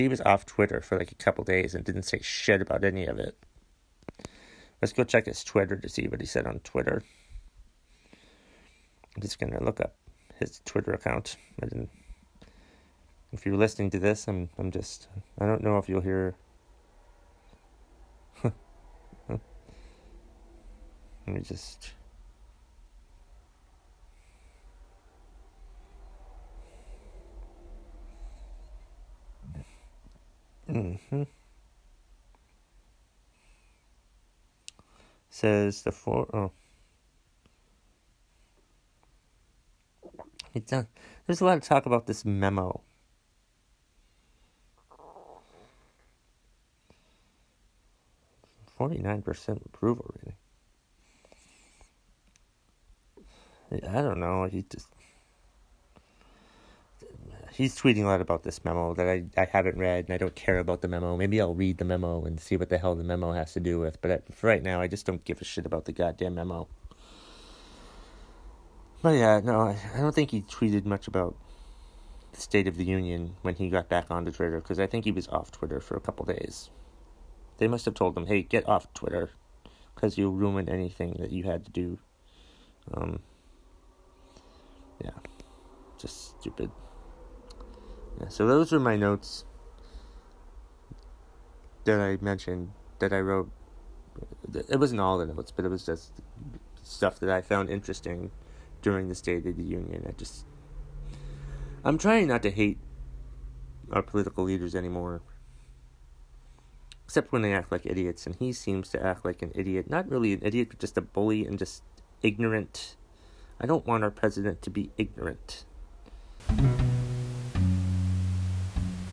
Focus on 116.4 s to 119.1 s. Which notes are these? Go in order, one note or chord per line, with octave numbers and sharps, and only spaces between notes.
A2
C#3
B2
B2
F#2
F#2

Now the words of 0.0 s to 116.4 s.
he was off Twitter for like a couple days and didn't say shit about any of it. Let's go check his Twitter to see what he said on Twitter. I'm just gonna look up his Twitter account. I didn't if you're listening to this, I'm I'm just I don't know if you'll hear. Let me just. Mm-hmm. Says the four oh. It's done. There's a lot of talk about this memo 49% approval rating. I don't know. He just he's tweeting a lot about this memo that I, I haven't read and I don't care about the memo. Maybe I'll read the memo and see what the hell the memo has to do with. But for right now, I just don't give a shit about the goddamn memo. But yeah, no, I, I don't think he tweeted much about the State of the Union when he got back onto Twitter because I think he was off Twitter for a couple days. They must have told them, hey, get off Twitter because you'll ruin anything that you had to do. Um, yeah, just stupid. Yeah, so those are my notes that I mentioned that I wrote. It wasn't all the notes, but it was just stuff that I found interesting during the State of the Union. I just, I'm trying not to hate our political leaders anymore except when they act like idiots, and he seems to act like an idiot. Not really an idiot, but just a bully and just ignorant. I don't want our president to be ignorant.